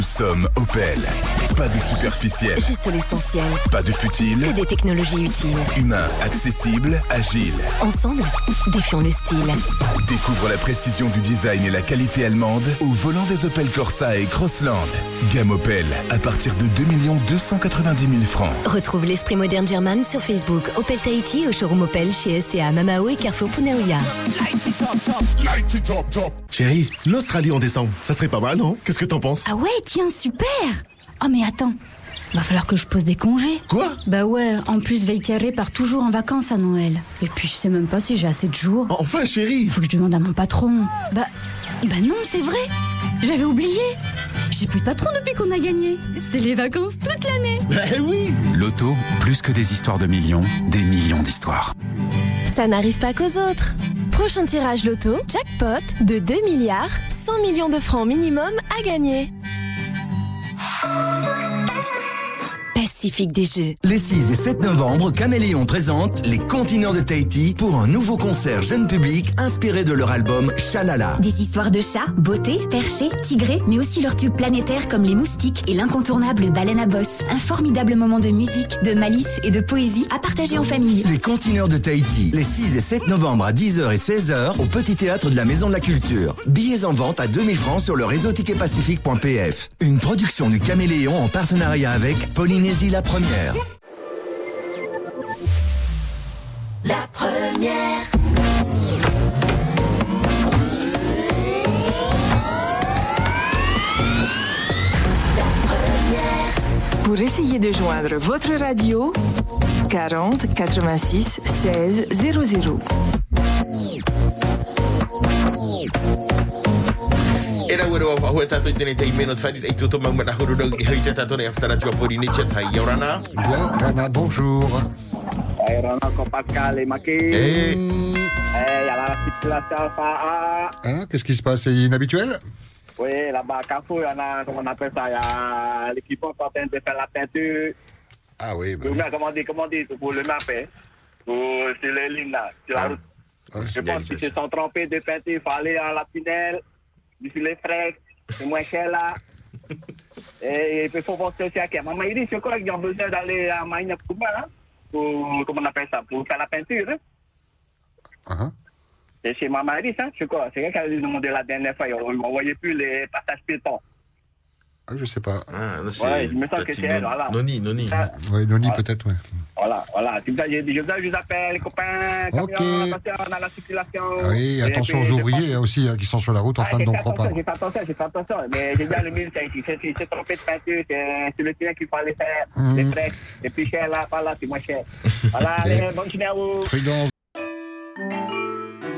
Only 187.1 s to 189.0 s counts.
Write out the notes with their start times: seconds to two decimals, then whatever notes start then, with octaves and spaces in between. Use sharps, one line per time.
187.35 E4 D5 D#7
187.96 G3 C4
188.11 A2 D#5 G#5 A5
188.29 F4 G4 A4
188.81 D3 E3 F#4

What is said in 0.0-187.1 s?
sommes Opel. Pas de superficiel, Juste l'essentiel. pas de futile, Que des technologies utiles. humain, accessible, agile. Ensemble, défions le style. Découvre la précision du design et la qualité allemande au volant des Opel Corsa et Crossland. Gamme Opel à partir de 2 290 000 francs. Retrouve l'esprit moderne German sur Facebook, Opel Tahiti, au showroom Opel chez STA Mamao et Carrefour Punaouia. Chérie, l'Australie en décembre, ça serait pas mal, non Qu'est-ce que t'en penses Ah ouais, tiens, super Oh mais attends, va falloir que je pose des congés. Quoi Bah ouais, en plus Veille Carré part toujours en vacances à Noël. Et puis je sais même pas si j'ai assez de jours. Enfin chérie Faut que je demande à mon patron. Bah, bah non, c'est vrai J'avais oublié J'ai plus de patron depuis qu'on a gagné. C'est les vacances toute l'année Ben oui Loto, plus que des histoires de millions, des millions d'histoires. Ça n'arrive pas qu'aux autres. Prochain tirage loto, jackpot de 2 milliards, 100 millions de francs minimum à gagner. Pacifique des Jeux. Les 6 et 7 novembre, Caméléon présente les Contineurs de Tahiti pour un nouveau concert jeune public inspiré de leur album Chalala. Des histoires de chats, beauté, perchés, tigrés, mais aussi leurs tubes planétaires comme les moustiques et l'incontournable baleine à bosse. Un formidable moment de musique, de malice et de poésie à partager en famille. Les Contineurs de Tahiti, les 6 et 7 novembre à 10h et 16h au Petit Théâtre de la Maison de la Culture. Billets en vente à 2000 francs sur le réseau ticketpacifique.pf. Une production du Caméléon en partenariat avec Polynésie la Première. La première. Pour essayer de joindre votre radio, 40 86 16 00. Era wero wa hua tato i tēnei tei meno tawhani i tūtō mau mana huru nau i hei te tato nei awhtara tua pori ni tia tai. Yorana? Yorana, bonjour. Eh, Rana ko Pascal et Maki. Eh. Eh, il y a la situation Alpha A. Hein, Qu'est-ce qui se passe? C'est inhabituel? Oui, là-bas à Carrefour, il y en a, comment on appelle ça, il y a est en train de faire la peinture. Ah oui, bah, comment dire, comment dire, pour le mapper. Pour, sur les lignes là, sur la route. ah, Je c'est pense qu'ils se sont trompés de peinture, il faut aller à la tunnel, d'ici les frais, c'est moins cher là. Et il faut penser aussi à qui Maman, il dit, je crois qu'ils ont besoin d'aller à Maïna Kouba, là, pour, comment on appelle ça, pour faire la peinture. Hein? Ah, C'est chez Maman Iris, hein, je crois. C'est quelqu'un qui a demandé la dernière fois, ils ne voyait plus les passages piétons. Ah, je sais pas. Ah, là, Ouais, je me sens que Tati c'est elle, Non- voilà. Noni, Noni. Ah. Oui, Noni, Voilà. peut-être, ouais. Voilà, voilà. C'est ça je vous je vous appelle, les copains. Ok. Camion, attention à la circulation. Oui, Et attention puis, aux ouvriers hein, aussi hein, qui sont sur la route en Ah, train de non pas. attention, j'ai fait attention, j'ai fait attention. Mais j'ai dit à le mille, c'est trompé de peinture, c'est le tien qu'il fallait faire. Les frais, c'est plus cher là, pas là, c'est moins cher. Voilà, allez, bonne journée à vous. Prudence